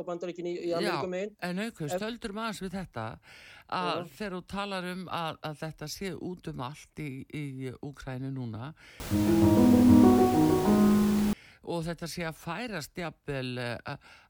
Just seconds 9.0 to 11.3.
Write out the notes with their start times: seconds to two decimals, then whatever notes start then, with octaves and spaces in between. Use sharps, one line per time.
9.11 G#2
9.27 E3
9.42 G#2
9.57 B3
9.73 B3
9.88 G#2
10.03 F#4
10.18 F#4
10.34 D#3
10.50 F#4
10.65 G#3